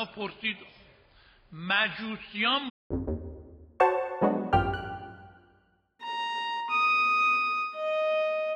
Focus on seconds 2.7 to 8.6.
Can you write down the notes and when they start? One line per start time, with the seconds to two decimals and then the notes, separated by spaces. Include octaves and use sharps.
2.90 G1 F2
3.07 D#2
3.80 F#4 C5 C#5 F#5 A5 C#6
4.21 F3 F#3 G#3 B3 D4 F#4
4.53 A1 F#2 F4 G4 G5 F6
4.74 F#6
6.02 A#5
6.70 D#6
7.75 D#5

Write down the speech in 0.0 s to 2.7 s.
پرسید مجوسیان